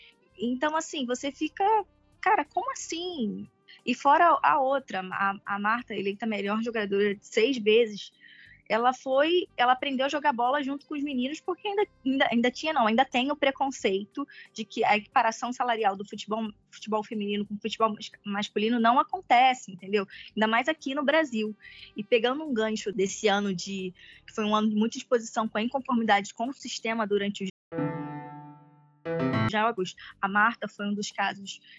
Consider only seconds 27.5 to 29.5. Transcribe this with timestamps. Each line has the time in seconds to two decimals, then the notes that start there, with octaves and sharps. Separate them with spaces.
27.72 E3
27.78 D3
29.05 E3
29.19 C3
29.33 A2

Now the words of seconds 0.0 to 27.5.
Então, assim, você fica. Cara, como assim? E fora a outra, a, a Marta, eleita melhor jogadora seis vezes ela foi, ela aprendeu a jogar bola junto com os meninos, porque ainda, ainda, ainda tinha, não, ainda tem o preconceito de que a equiparação salarial do futebol, futebol feminino com o futebol masculino não acontece, entendeu? Ainda mais aqui no Brasil. E pegando um gancho desse ano de, que foi um ano de muita exposição com a inconformidade com o sistema durante os